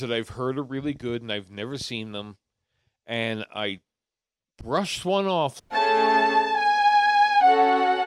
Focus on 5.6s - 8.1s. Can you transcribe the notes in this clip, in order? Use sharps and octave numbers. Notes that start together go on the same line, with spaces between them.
A3 C#4 G#4 A5
G#5
C#4 F#4 A4 F#5